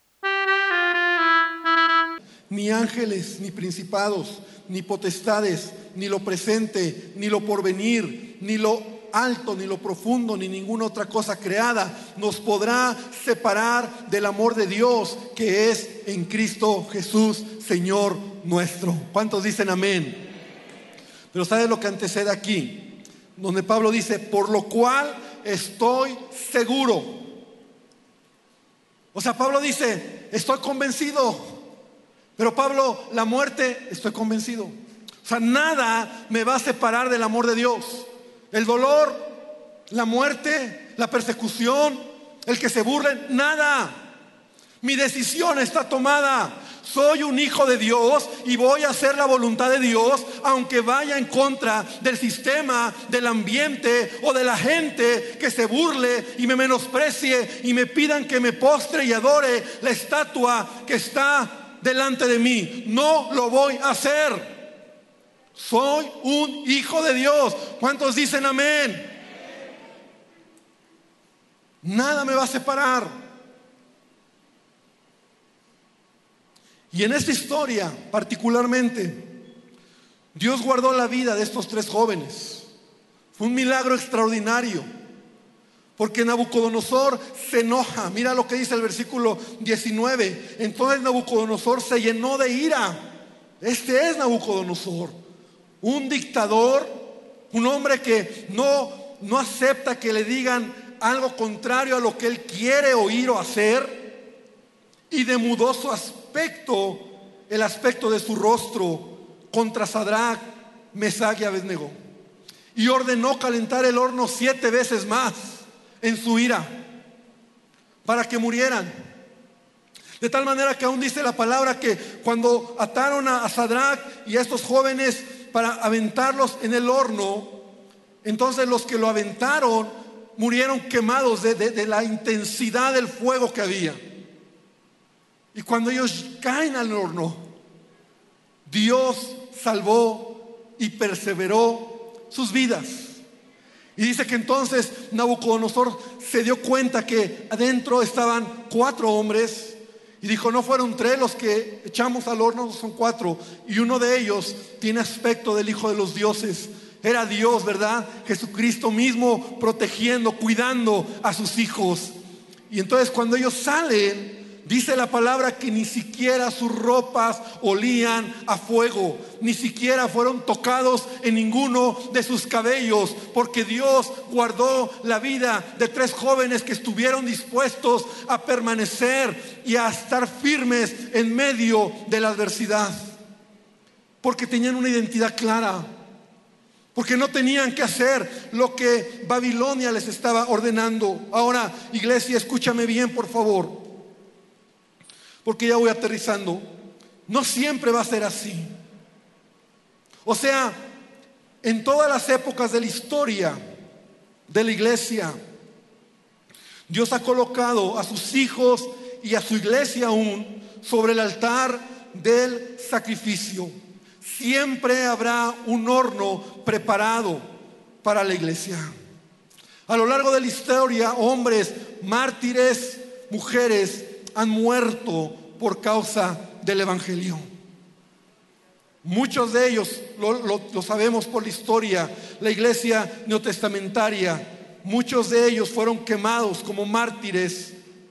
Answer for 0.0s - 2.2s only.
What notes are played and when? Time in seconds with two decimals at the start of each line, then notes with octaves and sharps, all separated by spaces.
0.24 G4
0.47 G4
0.71 F4
0.94 F4
1.18 E4
1.65 E4
1.77 E4
1.89 E4